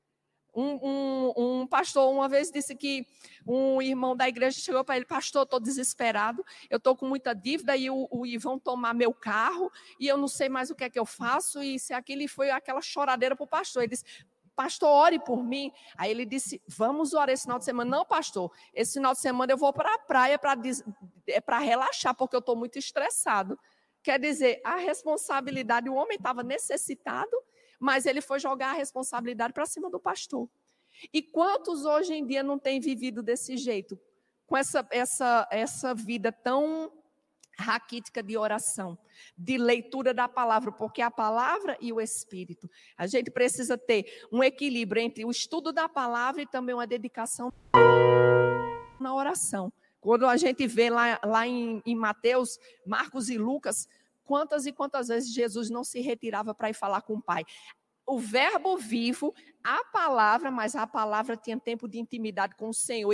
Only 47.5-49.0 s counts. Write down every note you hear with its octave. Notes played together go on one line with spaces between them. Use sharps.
B2 A#4 B5